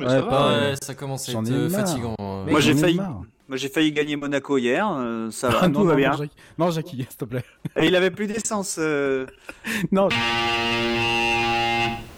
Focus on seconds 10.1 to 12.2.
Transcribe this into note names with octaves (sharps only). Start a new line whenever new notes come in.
A#2 A#3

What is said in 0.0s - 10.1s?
mais Ouais, ça pas- va. Ouais, ça commence à être euh, fatigant. euh. Moi, j'ai failli-. Moi j'ai failli gagner Monaco hier, euh, ça va, Ah, tout non, va non, bien. non, Jackie. Non, Jackie, s'il te plaît. Et il avait plus d'essence. Euh... Non,